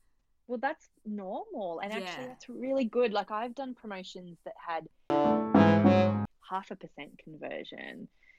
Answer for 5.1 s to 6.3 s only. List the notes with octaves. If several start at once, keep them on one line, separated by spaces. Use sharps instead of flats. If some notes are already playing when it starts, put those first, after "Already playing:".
Already playing: D3 E4
A3
G#2 E3
G#2 F#3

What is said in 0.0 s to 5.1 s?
Well, that's normal, and yeah. actually, that's really good. Like I've done promotions that had